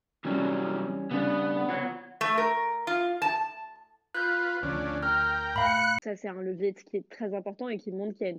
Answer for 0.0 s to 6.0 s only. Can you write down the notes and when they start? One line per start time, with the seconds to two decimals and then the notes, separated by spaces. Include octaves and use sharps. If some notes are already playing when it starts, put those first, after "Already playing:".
0.25 C3 E3 F#3 G3 C#4
1.11 C#3 G3 B3 D4
1.69 F4 C#5 F#5
2.21 A3
2.38 A#4
2.87 F4
3.22 A5
4.14 F4 B4 F#6 G6
4.63 D2 C#3 F3 D4
5.03 A#4 G5 F6
5.56 A2 F5 B5 F#6 C#7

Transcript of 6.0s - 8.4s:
Ça, c'est un levier qui est très important et qui montre qu'il y a une